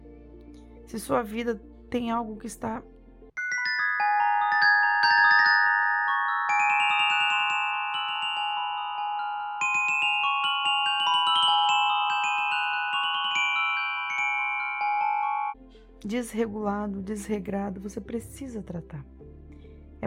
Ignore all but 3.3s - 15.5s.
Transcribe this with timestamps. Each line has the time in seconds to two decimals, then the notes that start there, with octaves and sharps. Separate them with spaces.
3.37 F#6 C7
3.52 B6
3.58 B5
3.65 A6
3.79 D#6 G#6
4.00 G#5
4.20 A#5
4.41 D#6
4.52 A6
4.62 G6 G#6
4.83 A#5
5.03 A#5 G6
5.11 A6
5.18 G#6
5.24 D#6
5.31 A6
5.39 A#6
5.45 F#6 A6
5.66 A#5
5.87 G#5
6.08 C#6
6.28 E6
6.49 G#5 D7
6.60 D#7
6.70 C6 E7
6.80 F7
6.90 D#6 E7
6.99 F7
7.10 F#6 E7
7.20 F7
7.30 C6 E7
7.40 F7
7.50 A5 E7
7.74 C6
7.94 E6 F#7
8.08 F7
8.15 A5
8.22 F7
8.37 G#5 F7
8.57 B5
8.77 D#6
8.98 G#5
9.19 F6
9.40 F6
9.61 C6 D#7
9.74 D#7
9.82 C6
9.88 E7
10.02 G#5 F7
10.23 C#6
10.44 F6 F#7
10.65 G#5 F7
10.86 G6 F7
11.00 F#7
11.07 B5
11.14 F#7
11.27 E6 F#7
11.36 G7
11.43 F#7
11.48 G#5
11.69 C6 E7
11.90 D#6
12.10 G6 E7
12.24 D#7
12.31 C6
12.38 E7
12.51 F#6 F7
12.73 F#6
12.93 C#6 F7
13.03 F#7
13.14 C#6 G7
13.24 F#7
13.31 D#7
13.35 B5 D7
13.56 E6
13.77 G6
13.97 B5
14.10 C#7
14.18 G#5 D7
14.38 C6
14.60 F6
14.81 G#5
15.01 A5
15.23 C#6